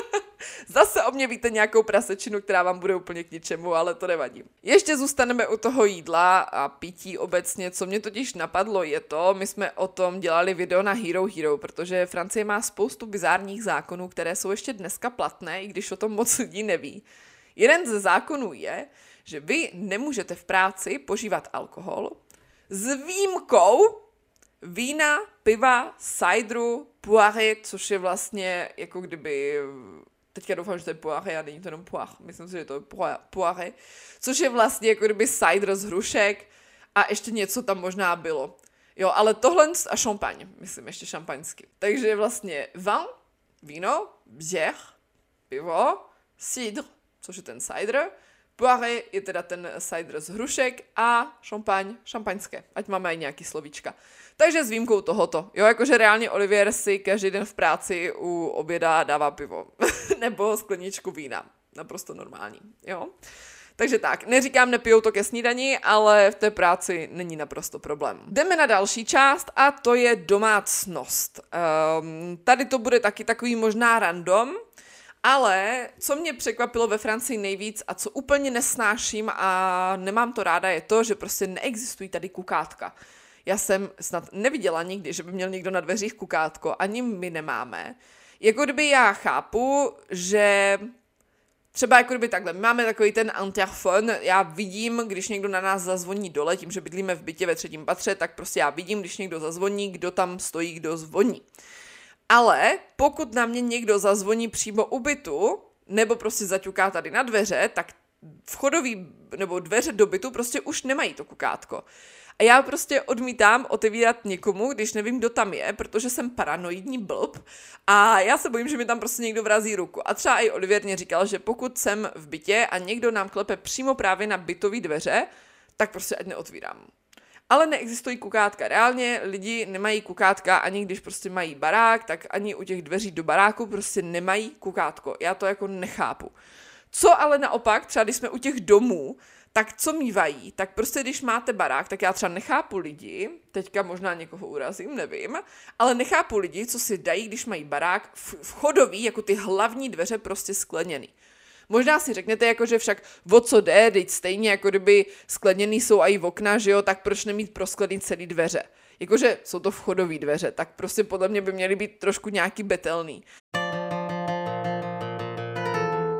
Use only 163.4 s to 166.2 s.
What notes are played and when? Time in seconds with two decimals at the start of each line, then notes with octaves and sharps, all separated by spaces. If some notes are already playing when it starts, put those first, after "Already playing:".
163.54 F3 D5
163.72 F3
163.91 F3
164.09 F3
164.28 F3
164.46 A#2
164.64 F3
164.82 F3
165.01 A#2
165.19 A#2
165.37 A#2
165.56 F3 B4
165.65 A#4
165.74 E2 A4
165.92 E2